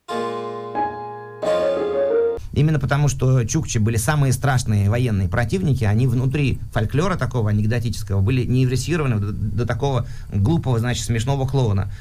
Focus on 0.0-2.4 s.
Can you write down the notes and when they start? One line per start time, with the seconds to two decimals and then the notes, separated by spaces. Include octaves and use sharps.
0.09 A#2 G#3 F4
0.75 G#5
1.42 F2 F3 C#4 F4 D#5
1.60 C#5
1.77 G#4
1.93 C#5
2.10 A#4